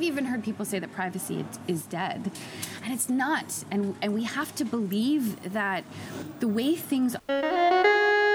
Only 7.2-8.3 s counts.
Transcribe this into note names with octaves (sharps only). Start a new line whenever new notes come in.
C#4
D#4
F#4
F4
F#4
G#4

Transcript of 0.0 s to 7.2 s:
even heard people say that privacy is- is dead and it's not and and we have to believe that the way things